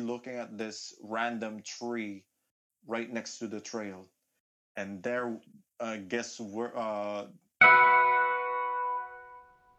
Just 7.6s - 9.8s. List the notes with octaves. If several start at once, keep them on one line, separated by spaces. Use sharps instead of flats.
F#4 B4 E5 F#5